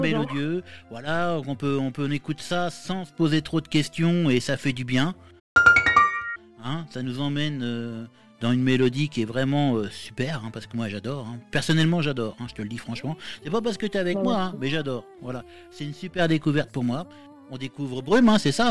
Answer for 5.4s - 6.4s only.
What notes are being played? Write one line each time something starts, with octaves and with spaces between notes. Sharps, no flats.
F6
F6
C#7
A#6
D6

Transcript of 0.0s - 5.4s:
mélodieux. Voilà, on peut, on peut on écoute ça sans se poser trop de questions et ça fait du bien.